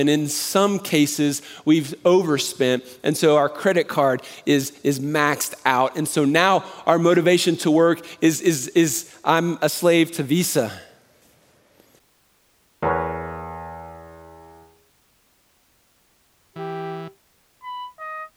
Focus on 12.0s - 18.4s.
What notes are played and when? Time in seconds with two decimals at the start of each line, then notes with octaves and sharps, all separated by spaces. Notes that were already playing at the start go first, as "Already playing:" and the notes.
12.83 E2 A#4 B4 C#5
16.56 E3 G4
17.63 B5
17.99 D#5